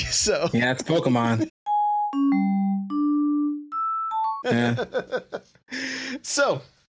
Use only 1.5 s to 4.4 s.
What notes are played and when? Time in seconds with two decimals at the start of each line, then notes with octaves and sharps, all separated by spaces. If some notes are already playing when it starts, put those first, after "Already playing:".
1.66 G#5
2.13 C#4
2.32 G3
2.90 D4
3.72 E6
4.11 A5
4.24 C#6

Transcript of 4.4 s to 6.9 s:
Yeah. so